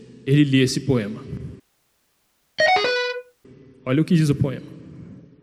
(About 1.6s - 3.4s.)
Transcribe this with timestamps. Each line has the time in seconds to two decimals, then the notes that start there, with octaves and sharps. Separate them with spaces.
2.60 D#5
2.68 F#5
2.76 G#4
2.84 B4